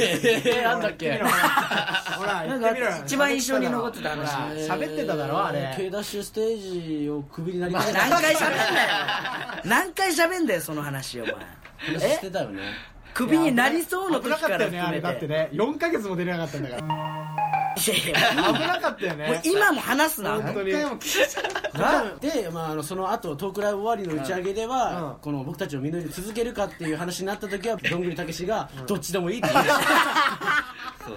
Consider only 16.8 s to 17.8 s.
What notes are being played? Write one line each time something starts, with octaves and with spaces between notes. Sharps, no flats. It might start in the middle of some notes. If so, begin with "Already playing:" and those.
Already playing: D#3
A#5
A#5
G#5
G5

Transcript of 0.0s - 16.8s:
えーなんだっけ？ほら言ってみろ。よ一番印象に残ってた話。喋ってただろあれ。K ダッシュステージをクビになりました何回喋んだよ。何回喋んだよその話お前。話してえたよねクビになりそうの危なか時からったよねあれ。だっててね4ヶ月も出れなかったんだから。